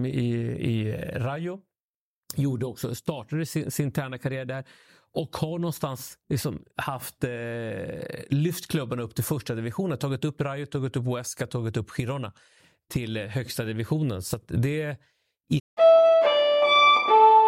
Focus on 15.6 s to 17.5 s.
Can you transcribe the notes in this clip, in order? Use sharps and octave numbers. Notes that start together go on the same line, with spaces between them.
E5
D5
D6
A4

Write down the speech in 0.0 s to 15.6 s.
i, i Rayo. Gjorde också, startade sin, sin tränarkarriär där och har någonstans liksom haft eh, lyft klubbarna upp till första divisionen. Tagit upp Rayo, tagit upp Huesca, tagit upp Girona till eh, högsta divisionen. Så det i